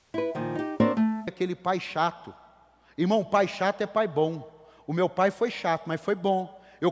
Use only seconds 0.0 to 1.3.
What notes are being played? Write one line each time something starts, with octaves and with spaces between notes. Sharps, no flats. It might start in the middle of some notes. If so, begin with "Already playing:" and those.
E4 B4
A#2 D#3 F3
D#4 G4
A#3 C4 D4 F#4 A#4 C#5
A3